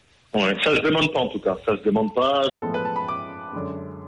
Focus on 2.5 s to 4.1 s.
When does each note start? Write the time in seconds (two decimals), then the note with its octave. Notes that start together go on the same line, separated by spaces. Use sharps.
2.62 A2 F3 G#3 B3 A4
2.74 B4
2.85 A5
2.96 B5
3.08 D6
3.53 F#2 D3 G#3